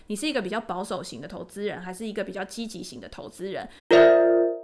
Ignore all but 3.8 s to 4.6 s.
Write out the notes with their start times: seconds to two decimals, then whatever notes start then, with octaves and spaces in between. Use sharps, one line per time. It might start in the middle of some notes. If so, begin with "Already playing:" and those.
3.91 F4 A#4 C5 D5 E5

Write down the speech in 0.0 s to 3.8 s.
你是一个比较保守型的投资人，还是一个比较积极型的投资人？